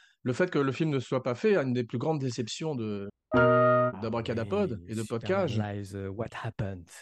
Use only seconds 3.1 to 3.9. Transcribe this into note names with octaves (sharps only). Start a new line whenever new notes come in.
B2 A#4 D#5 F6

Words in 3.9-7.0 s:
Ah d'Abracadapod oui, et de Podcast. Euh, What Happened.